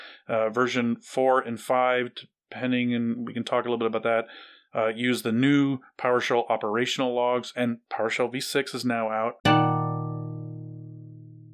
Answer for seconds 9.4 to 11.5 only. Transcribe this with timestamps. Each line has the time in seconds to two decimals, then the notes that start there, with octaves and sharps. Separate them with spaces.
9.45 A#2 D#3 D5 F#5 A5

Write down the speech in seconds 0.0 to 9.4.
Uh, version four and five, t- depending, and we can talk a little bit about that. Uh, use the new PowerShell operational logs, and PowerShell v6 is now out.